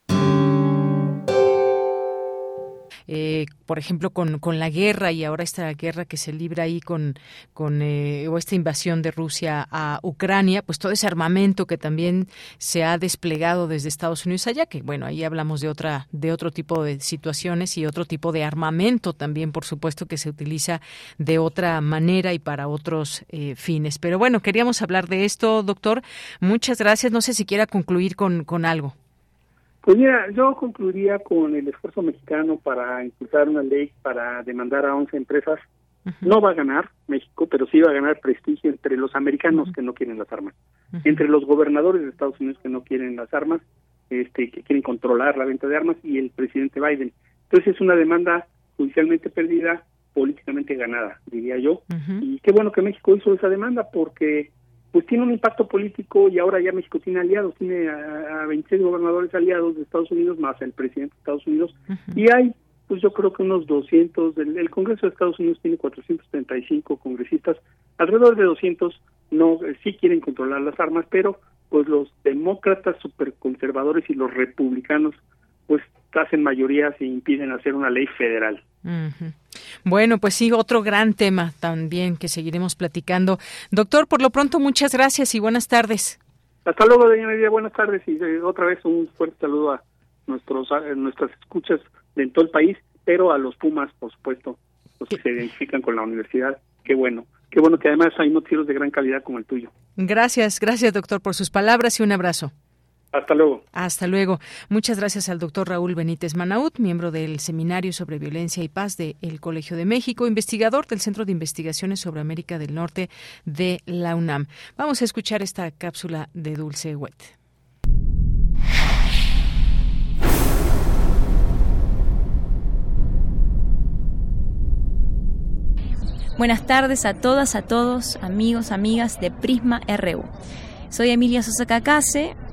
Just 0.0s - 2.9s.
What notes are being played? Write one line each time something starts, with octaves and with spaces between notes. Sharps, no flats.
D3 G3 C#4
G4 A4 C5 F#5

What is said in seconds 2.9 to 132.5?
eh, por ejemplo, con, con la guerra y ahora esta guerra que se libra ahí con, con eh, o esta invasión de Rusia a Ucrania, pues todo ese armamento que también se ha desplegado desde Estados Unidos allá, que bueno, ahí hablamos de otra de otro tipo de situaciones y otro tipo de armamento también, por supuesto, que se utiliza de otra manera y para otros eh, fines. Pero bueno, queríamos hablar de esto, doctor. Muchas gracias. No sé si quiera concluir con, con algo. Pues mira, yo concluiría con el esfuerzo mexicano para impulsar una ley para demandar a 11 empresas. No va a ganar México, pero sí va a ganar prestigio entre los americanos que no quieren las armas, entre los gobernadores de Estados Unidos que no quieren las armas, este, que quieren controlar la venta de armas y el presidente Biden. Entonces es una demanda judicialmente perdida, políticamente ganada, diría yo. Y qué bueno que México hizo esa demanda porque pues tiene un impacto político y ahora ya México tiene aliados, tiene a, 26 gobernadores aliados de Estados Unidos más el presidente de Estados Unidos. Y hay pues yo creo que unos 200, el, el Congreso de Estados Unidos tiene 435 congresistas, alrededor de 200 no eh, sí quieren controlar las armas, pero pues los demócratas superconservadores y los republicanos pues hacen mayorías e impiden hacer una ley federal. Bueno, pues sí, otro gran tema también que seguiremos platicando. Doctor, por lo pronto, muchas gracias y buenas tardes. Hasta luego, doña Media, buenas tardes y eh, otra vez un fuerte saludo a nuestros a nuestras escuchas de todo el país, pero a los Pumas, por supuesto, los que se identifican con la universidad. Qué bueno. Qué bueno que además hay noticieros de gran calidad como el tuyo. Gracias, gracias doctor por sus palabras y un abrazo. Hasta luego. Hasta luego. Muchas gracias al doctor Raúl Benítez Manaut, miembro del Seminario sobre Violencia y Paz del el Colegio de México, investigador del Centro de Investigaciones sobre América del Norte de la UNAM. Vamos a escuchar esta cápsula de Dulce Wet. Buenas tardes a todas, a todos, amigos, amigas de Prisma RU. Soy Emilia Sosa Cacase.